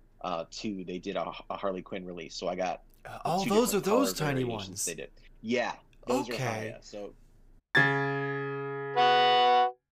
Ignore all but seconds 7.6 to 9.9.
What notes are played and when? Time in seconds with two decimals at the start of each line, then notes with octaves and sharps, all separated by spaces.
7.75 C#3 G#6 A6
8.97 F#4 B4 F#5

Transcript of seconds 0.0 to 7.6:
uh, 2. They did a, a Harley Quinn release, so I got the oh, two those are those tiny ones. They did. Yeah, those are Okay. high. So